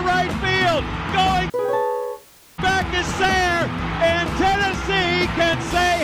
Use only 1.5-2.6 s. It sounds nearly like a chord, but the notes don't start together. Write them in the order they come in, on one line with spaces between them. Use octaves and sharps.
B4 G#4 G5 C#5 A5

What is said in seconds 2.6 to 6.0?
back is Sayre. And Tennessee can say